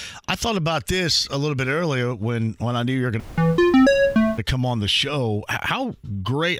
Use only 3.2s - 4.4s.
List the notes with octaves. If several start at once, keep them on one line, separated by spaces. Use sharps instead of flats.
E3
F4
C4
C#5
A3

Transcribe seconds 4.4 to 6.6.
to come on the show. How great!